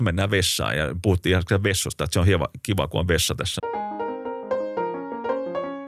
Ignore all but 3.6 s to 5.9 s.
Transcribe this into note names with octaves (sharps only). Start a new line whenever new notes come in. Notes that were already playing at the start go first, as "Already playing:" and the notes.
A#4
G#3 G#4
D#4
A#4
C4
C4 A#4
G#3
C5
D#4
F3 A#4
C#4
A#3
A#4
C#4 C5
F3
C#5
C#4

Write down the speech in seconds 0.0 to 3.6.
mennään vessaan ja puhuttiin ihan vessosta, että se on hiva, kiva, kun on vessa tässä